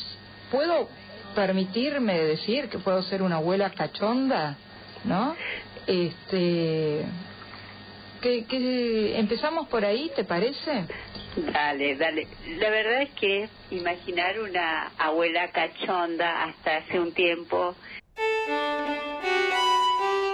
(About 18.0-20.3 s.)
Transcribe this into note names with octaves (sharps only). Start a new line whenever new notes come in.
A4
D4
D4
F#4 G4
B5
G4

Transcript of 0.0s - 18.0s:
¿Puedo permitirme decir que puedo ser una abuela cachonda? ¿No? Este, que, que empezamos por ahí, ¿te parece? Dale, dale. La verdad es que imaginar una abuela cachonda hasta hace un tiempo